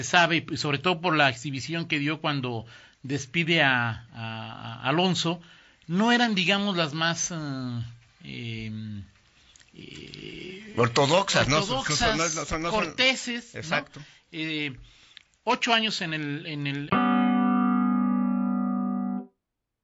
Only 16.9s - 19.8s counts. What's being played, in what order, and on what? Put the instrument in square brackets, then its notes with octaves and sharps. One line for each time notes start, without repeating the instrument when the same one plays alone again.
[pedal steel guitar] G3 B3 C#4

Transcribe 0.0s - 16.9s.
sabe y sobre todo por la exhibición que dio cuando despide a, Alonso, no eran, digamos, las más ortodoxas, ¿no? corteses. Exacto. Eh, ocho años en el, en, el,